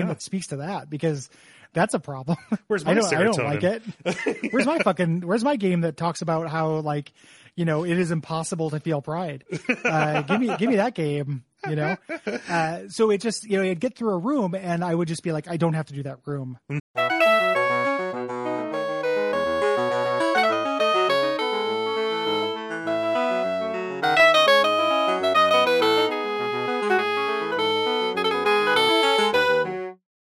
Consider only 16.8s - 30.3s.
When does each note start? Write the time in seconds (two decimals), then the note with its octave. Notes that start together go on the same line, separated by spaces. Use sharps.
16.96 B2 E5
17.07 E4 F#5
17.19 E5
17.26 A3
17.41 F#3
17.55 B2 C#5
17.70 B2
17.85 C#4
17.99 F#3
18.13 B2
18.29 B2
18.44 D#4
18.58 A3
18.72 D#3 C#5
18.87 D#3
19.02 D#4 B4
19.16 G#3
19.32 E2 C#5
19.46 E2
19.62 G#3
19.76 B2
19.90 B2
20.05 B2
20.21 E4
20.35 A3 F#5
20.42 E5
20.49 A2 D#5
20.65 C#4
20.78 A3 D#5
20.94 F#3
21.08 C#3 C#5
21.23 D#4
21.38 B3 A4
21.52 G#3
21.67 A2
21.82 C#4
21.97 A3
22.11 E3
22.27 G#2
22.41 E4
22.56 A3
22.71 E3
22.85 A2 E5
23.00 E4
23.15 B3
23.30 F#3
23.45 F#2
23.59 A3
23.74 F#3
23.89 C#3
24.03 D#3 F#5
24.17 D#3 E5
24.32 C#4 D#5
24.47 G#3 C#5
24.63 G#2 D#5
24.77 E4
24.91 C#4
25.06 F#3
25.20 F#2 E5
25.35 F#2 D#5
25.50 B3 D#5
25.65 E3 B4
25.80 A2 A4
25.95 D#4
26.09 B3 G#4
26.25 G#3
26.39 B2
26.53 B2
26.68 B3
26.82 G#3
26.89 F#4
26.97 A2 G#4
27.12 C#4
27.27 A3
27.42 E3
27.50 B4
27.56 G#2 A4
27.71 D#4
27.86 B3
28.01 F#3
28.15 F#2 G#4
28.23 A4
28.30 B3 G#4
28.45 G#3 G#4
28.59 D#3
28.65 B4
28.74 B2 A4
28.89 E4
29.03 C#4
29.19 G#3
29.33 D#2 B4
29.48 D#2
29.62 F#3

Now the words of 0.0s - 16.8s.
that speaks to that because that's a problem. Where's I my don't, I don't like it. Where's my fucking, where's my game that talks about how, like, you know, it is impossible to feel pride? Uh, give me, give me that game, you know? Uh, so it just, you know, I'd get through a room and I would just be like, I don't have to do that room